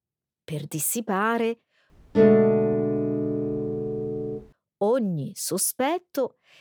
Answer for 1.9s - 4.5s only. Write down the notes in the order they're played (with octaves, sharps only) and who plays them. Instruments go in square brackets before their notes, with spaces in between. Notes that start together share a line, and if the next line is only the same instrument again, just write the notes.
[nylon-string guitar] B2 D3 G#3 A3 D4